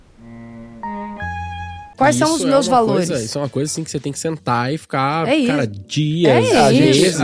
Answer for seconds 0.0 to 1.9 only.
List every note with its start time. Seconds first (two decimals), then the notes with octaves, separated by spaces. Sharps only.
0.19 A#2
0.83 G#3 A#5
1.20 F2 G#5 G#6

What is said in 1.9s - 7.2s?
Quais são Isso os é meus uma valores? coisa- isso é uma coisa assim que você tem que sentar e ficar, É cara, dias, É isso.